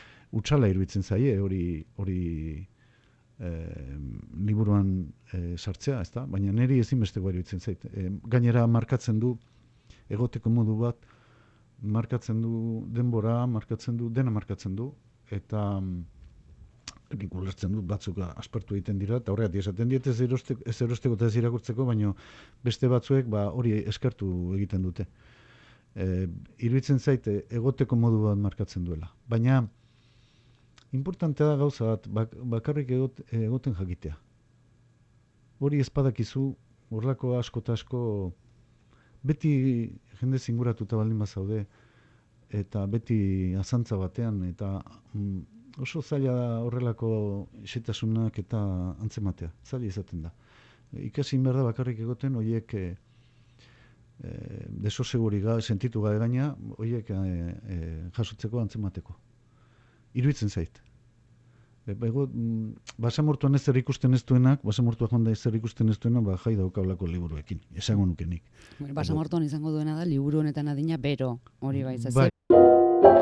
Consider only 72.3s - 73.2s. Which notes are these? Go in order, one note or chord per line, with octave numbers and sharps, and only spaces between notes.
F4 A#4 B4 D#5 F5 F#5
F4 G4 C5 C#5 E5 G5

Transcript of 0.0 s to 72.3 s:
utxala iruditzen zaie, hori hori e, liburuan e, sartzea, ez da? Baina niri ezin beste iruditzen zait. E, gainera markatzen du, egoteko modu bat, markatzen du denbora, markatzen du, dena markatzen du, eta nik ulertzen dut batzuk aspertu egiten dira, eta horregat esaten diet ez erosteko, ez erosteko eta ez irakurtzeko, baina beste batzuek ba, hori eskertu egiten dute. E, iruditzen zaite egoteko modu bat markatzen duela. Baina, importantea da gauza bat, bak, bakarrik egot, egoten jakitea. Hori ezpadakizu, horlako asko eta asko beti jende zinguratuta baldin bazaude, eta beti azantza batean, eta mm, oso zaila da horrelako esetasunak eta antzematea, zaila izaten da. Ikasi behar da bakarrik egoten, horiek e, e, deso seguri ga, sentitu gabe gaina, horiek e, e, jasotzeko antzemateko. Iruitzen zait. E, Bego, mm, basamortuan ez ikusten ez duenak, basamortuak honda ez zer ikusten ez duenak, ba, jai daukablako liburuekin, esango nukenik. Bueno, basamortuan izango duena da, liburu honetan adina bero, hori bai, ze Bai.